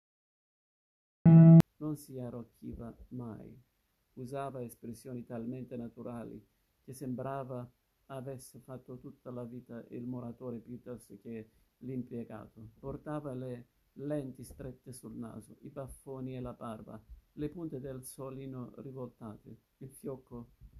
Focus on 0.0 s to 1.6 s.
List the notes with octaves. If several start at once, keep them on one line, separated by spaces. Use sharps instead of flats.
E3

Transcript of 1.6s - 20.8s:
non si arrocchiva mai. Usava espressioni talmente naturali che sembrava avesse fatto tutta la vita il muratore piuttosto che l'impiegato. Portava le lenti strette sul naso, i baffoni e la barba, le punte del solino rivoltate, il fiocco